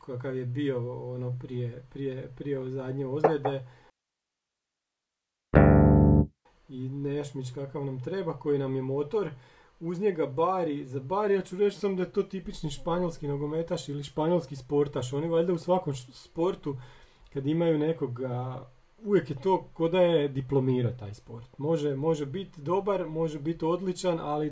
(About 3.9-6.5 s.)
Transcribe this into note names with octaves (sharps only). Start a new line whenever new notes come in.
A1 D2 G2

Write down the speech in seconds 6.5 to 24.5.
i Nejašmić kakav nam treba, koji nam je motor. Uz njega Bari, za Bari ja ću reći sam da je to tipični španjolski nogometaš ili španjolski sportaš. Oni valjda u svakom sportu kad imaju nekoga, uvijek je to ko da je diplomirao taj sport. Može, može biti dobar, može biti odličan, ali